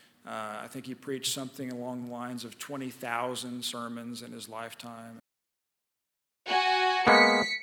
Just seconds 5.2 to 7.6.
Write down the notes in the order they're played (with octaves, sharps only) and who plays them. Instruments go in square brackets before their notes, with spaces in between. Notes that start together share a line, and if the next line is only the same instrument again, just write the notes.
[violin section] F#4 G#5
[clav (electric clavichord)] G#3 A#3 B3 [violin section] B6 C#7